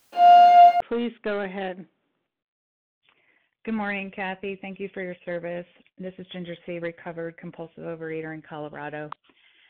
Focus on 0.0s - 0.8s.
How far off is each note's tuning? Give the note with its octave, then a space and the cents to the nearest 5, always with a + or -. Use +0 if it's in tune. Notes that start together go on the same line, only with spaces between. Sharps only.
F5 +15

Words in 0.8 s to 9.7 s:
Please go ahead. Good morning, Kathy. Thank you for your service. This is Ginger C., recovered compulsive overeater in Colorado.